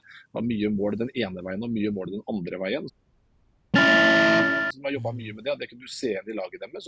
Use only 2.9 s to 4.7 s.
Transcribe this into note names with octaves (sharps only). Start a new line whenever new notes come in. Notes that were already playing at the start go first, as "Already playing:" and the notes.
C#4 E4 F6 A6 F7